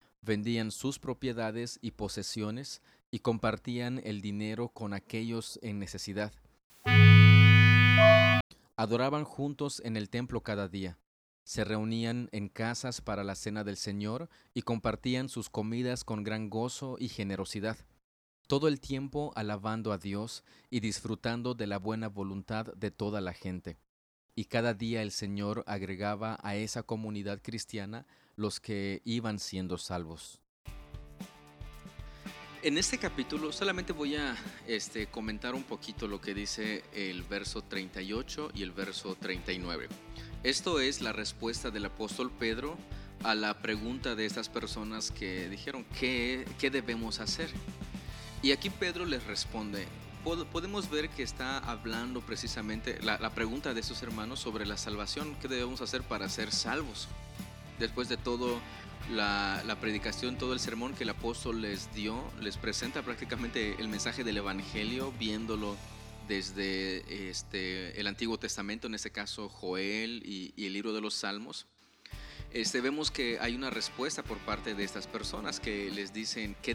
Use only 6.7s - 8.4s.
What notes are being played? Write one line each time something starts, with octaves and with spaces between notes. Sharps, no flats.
G#2 E3 B3
E5 C6 C#6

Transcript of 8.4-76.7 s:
Adoraban juntos en el templo cada día. Se reunían en casas para la cena del Señor y compartían sus comidas con gran gozo y generosidad, todo el tiempo alabando a Dios y disfrutando de la buena voluntad de toda la gente. Y cada día el Señor agregaba a esa comunidad cristiana los que iban siendo salvos. En este capítulo solamente voy a este, comentar un poquito lo que dice el verso 38 y el verso 39. Esto es la respuesta del apóstol Pedro a la pregunta de estas personas que dijeron, ¿qué, qué debemos hacer? Y aquí Pedro les responde, podemos ver que está hablando precisamente la, la pregunta de sus hermanos sobre la salvación, ¿qué debemos hacer para ser salvos? Después de todo, la, predicación, todo el sermón que el apóstol les dio, les presenta prácticamente el mensaje del Evangelio, viéndolo desde este, el Antiguo Testamento, en este caso Joel y, el libro de los Salmos. Este, vemos que hay una respuesta por parte de estas personas que les dicen qué